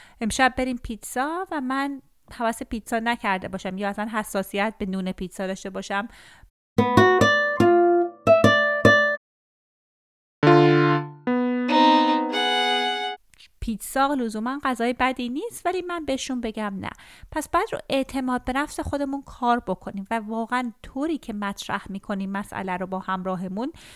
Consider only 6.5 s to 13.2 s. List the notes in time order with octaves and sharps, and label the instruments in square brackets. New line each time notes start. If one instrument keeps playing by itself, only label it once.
[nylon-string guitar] B3
F#4
D5
F4
E5
D5
D5
[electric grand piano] D3 F4
B3
[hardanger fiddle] C4 D#4
G#4 F#5